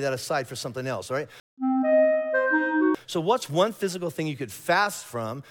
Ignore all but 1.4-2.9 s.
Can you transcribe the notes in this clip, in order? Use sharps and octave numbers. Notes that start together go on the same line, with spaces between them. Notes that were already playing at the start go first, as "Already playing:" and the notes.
C4
D#5
C5
D#4
F#4